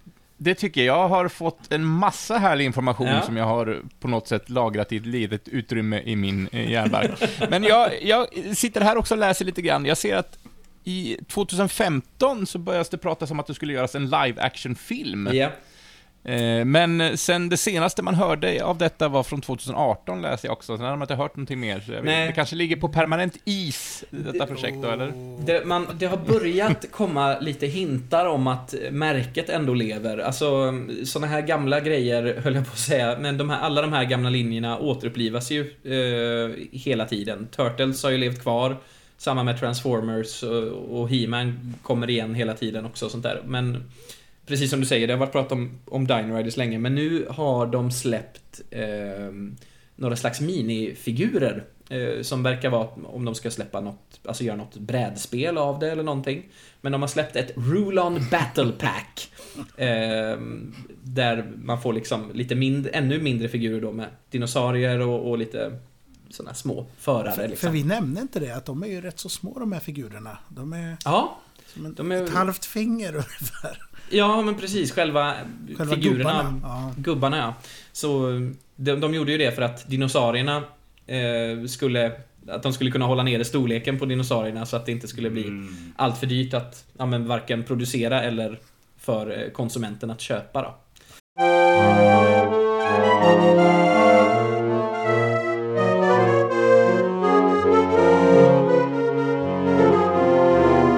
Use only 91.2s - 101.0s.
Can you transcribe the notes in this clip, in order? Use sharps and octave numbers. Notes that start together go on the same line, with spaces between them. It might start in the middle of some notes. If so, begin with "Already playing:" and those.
F3 G5
G#2
A3
A3
G5
G#2 G#5
B5
F3 A#5
A#5
G#2 F5
A3
A#2
A3
F5
A#2 E5
A#2
F#3 D#5
D5
B4
A#2
C5
C#5
A#2 C5
F#3
F#2 G#4
G#4
F#2
A4
A4
F3 A#4
C#3
C#3 B4
A#4
C#3
A#4
F#2
A#4
F3 A4
G#4
C3 F4
E2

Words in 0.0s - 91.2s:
det tycker jag. Jag har fått en massa härlig information Ja. som jag har på något sätt lagrat i ett litet utrymme i min eh, hjärnbark. Men jag, jag sitter här också och läser lite grann. Jag ser att i 2015 så började det pratas om att det skulle göras en live action-film. Ja. Eh, Men sen det senaste man hörde av detta var från 2018 läser jag också, sen har man inte hört någonting mer. Så det kanske ligger på permanent is, detta projekt då, eller? Det, man, det har börjat komma lite hintar om att märket ändå lever. Alltså, såna här gamla grejer, höll jag på att säga, men de här, alla de här gamla linjerna återupplivas ju eh, hela tiden. Turtles har ju levt kvar, samma med Transformers och, och He-Man kommer igen hela tiden också och sånt där. Men precis som du säger, det har varit prat om, om Dino Riders länge, men nu har de släppt eh, några slags minifigurer eh, som verkar vara om de ska släppa något, alltså göra något brädspel av det eller någonting. Men de har släppt ett Rulon Battle Pack. Eh, där man får liksom lite mindre, ännu mindre figurer då med dinosaurier och, och lite sådana små förare För, liksom. för vi nämnde inte det, att de är ju rätt så små de här figurerna. De är... Ja, Som en, De är- Ett halvt finger ungefär. Ja, men precis. Själva, Själva figurerna. gubbarna, ja. Gubbarna, ja. Så de, de gjorde ju det för att dinosaurierna eh, skulle... Att de skulle kunna hålla nere storleken på dinosaurierna så att det inte skulle bli Mm. allt för dyrt att ja, men varken producera eller för eh, konsumenten att köpa då.